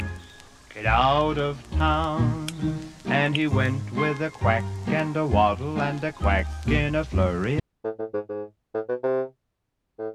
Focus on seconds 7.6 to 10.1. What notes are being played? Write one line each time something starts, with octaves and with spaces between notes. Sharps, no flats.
A2
A2
G#2
G#2
A2
B2
C3
A2